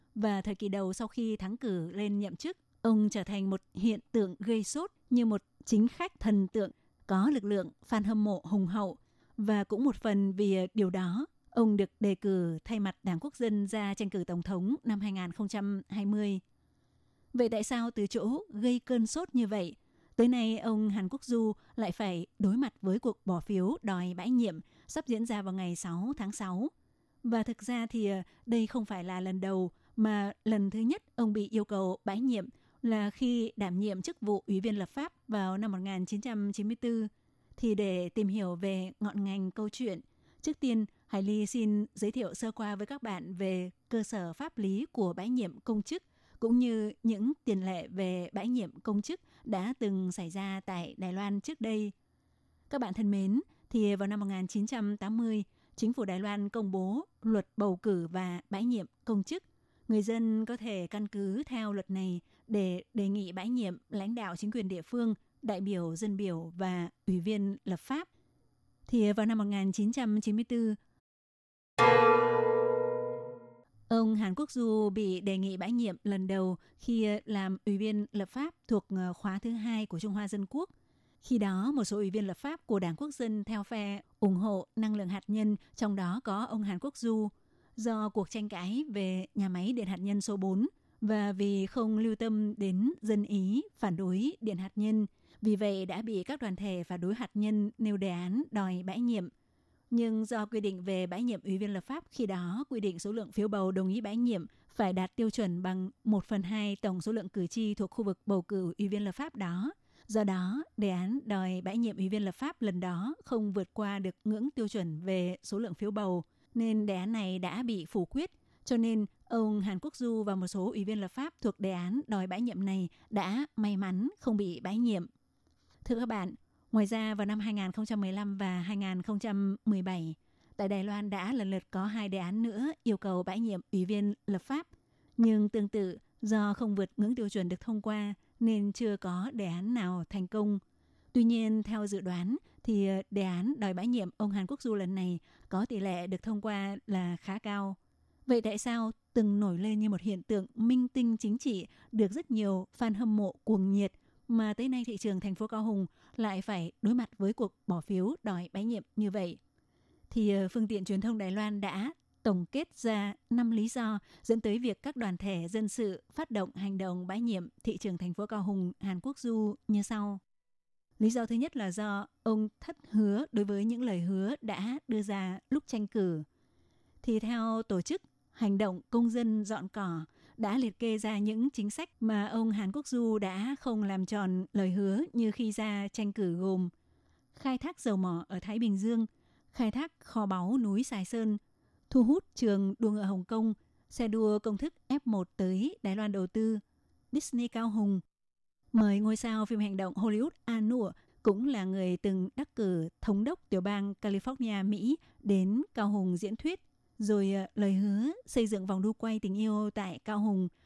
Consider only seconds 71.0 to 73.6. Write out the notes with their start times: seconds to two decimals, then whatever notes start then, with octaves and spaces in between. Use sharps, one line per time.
71.78 B2 A#3 A4 B4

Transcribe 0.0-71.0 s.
và thời kỳ đầu sau khi thắng cử lên nhậm chức, ông trở thành một hiện tượng gây sốt như một chính khách thần tượng có lực lượng fan hâm mộ hùng hậu và cũng một phần vì điều đó ông được đề cử thay mặt Đảng Quốc dân ra tranh cử tổng thống năm 2020. Vậy tại sao từ chỗ gây cơn sốt như vậy, tới nay ông Hàn Quốc Du lại phải đối mặt với cuộc bỏ phiếu đòi bãi nhiệm sắp diễn ra vào ngày 6 tháng 6? Và thực ra thì ờ, đây không phải là lần đầu mà lần thứ nhất ông bị yêu cầu bãi nhiệm là khi đảm nhiệm chức vụ Ủy viên lập pháp vào năm 1994. Thì để tìm hiểu về ngọn ngành câu chuyện, trước tiên Hải Ly xin giới thiệu sơ qua với các bạn về cơ sở pháp lý của bãi nhiệm công chức cũng như những tiền lệ về bãi nhiệm công chức đã từng xảy ra tại Đài Loan trước đây. Các bạn thân mến, thì vào năm 1980, chính phủ Đài Loan công bố luật bầu cử và bãi nhiệm công chức– Người dân có thể căn cứ theo luật này để đề nghị bãi nhiệm lãnh đạo chính quyền địa phương, đại biểu dân biểu và ủy viên lập pháp. Thì vào năm 1994,